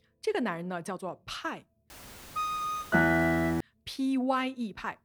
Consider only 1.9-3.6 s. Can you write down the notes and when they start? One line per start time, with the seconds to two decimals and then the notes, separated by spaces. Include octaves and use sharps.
2.36 D#6
2.92 E2 E5 F#6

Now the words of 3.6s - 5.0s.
，P Y E 派。